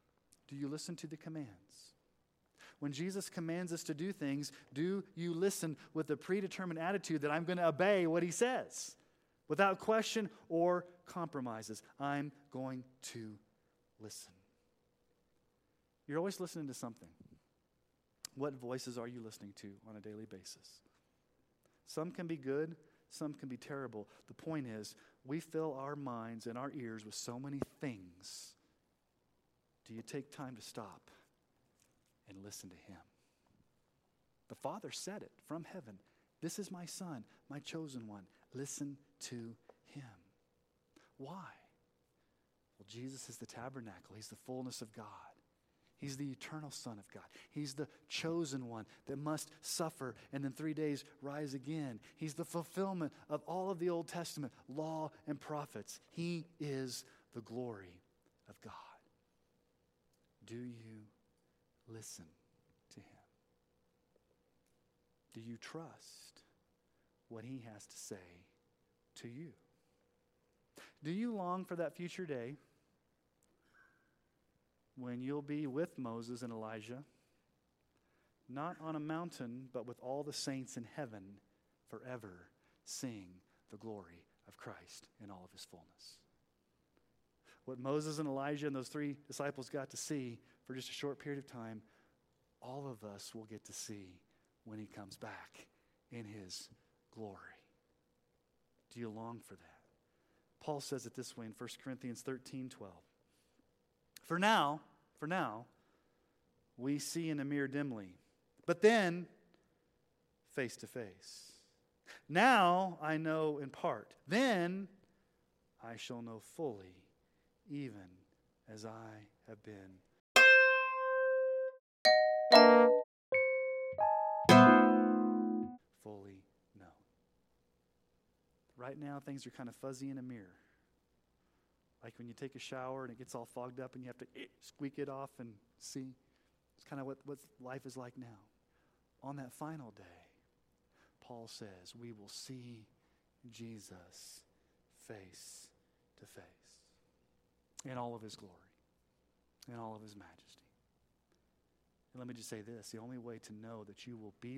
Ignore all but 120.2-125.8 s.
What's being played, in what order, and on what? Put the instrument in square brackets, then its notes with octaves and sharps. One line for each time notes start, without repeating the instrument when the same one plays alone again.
[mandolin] C5
[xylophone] D#5 F#5
[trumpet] A#3 [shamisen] D4 E5 F#5 [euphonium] B4 [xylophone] D#5 A5
[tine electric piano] C5 C#7
D#5 G#5 A5
[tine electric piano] A#2 G3 [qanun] B3 C5 E5
[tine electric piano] A3 D#4 F4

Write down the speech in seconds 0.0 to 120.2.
Do you listen to the commands? When Jesus commands us to do things, do you listen with a predetermined attitude that I'm going to obey what He says? Without question or compromises, I'm going to listen. You're always listening to something. What voices are you listening to on a daily basis? Some can be good, some can be terrible. The point is, we fill our minds and our ears with so many things. Do you take time to stop and listen to Him? The Father said it from heaven This is my Son, my chosen one. Listen to Him. Why? Well, Jesus is the tabernacle, He's the fullness of God. He's the eternal Son of God. He's the chosen one that must suffer and then three days rise again. He's the fulfillment of all of the Old Testament law and prophets. He is the glory of God. Do you listen? Do you trust what He has to say to you? Do you long for that future day? when you'll be with Moses and Elijah, not on a mountain, but with all the saints in heaven forever, seeing the glory of Christ in all of his fullness. What Moses and Elijah and those three disciples got to see for just a short period of time, all of us will get to see when he comes back in his glory. Do you long for that? Paul says it this way in 1 Corinthians 13 12. For now, for now, we see in a mirror dimly, but then face to face. Now I know in part. Then I shall know fully, even as I have been